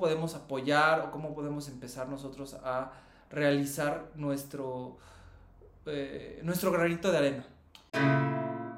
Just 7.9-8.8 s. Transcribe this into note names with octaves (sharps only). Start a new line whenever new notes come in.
A#2 C#3 A3 E4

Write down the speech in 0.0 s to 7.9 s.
podemos apoyar o cómo podemos empezar nosotros a realizar nuestro, eh, nuestro granito de arena.